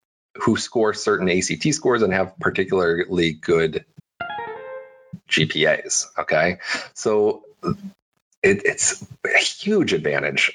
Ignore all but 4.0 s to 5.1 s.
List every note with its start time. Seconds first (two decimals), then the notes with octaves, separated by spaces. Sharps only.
4.21 F5
4.30 G#5
4.38 A#4
4.47 A4
4.56 C5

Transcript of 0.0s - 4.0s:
who score certain ACT scores and have particularly good